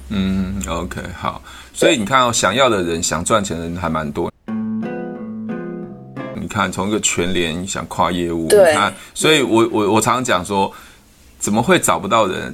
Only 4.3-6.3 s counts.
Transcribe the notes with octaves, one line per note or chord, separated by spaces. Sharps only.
A2
F3 G#3 B3
A2
F3 G#3 B3
C2
C3 G#3 C4 E4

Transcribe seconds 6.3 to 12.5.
你看，从一个全联想跨业务，对，你看，所以我我我常常讲说，怎么会找不到人？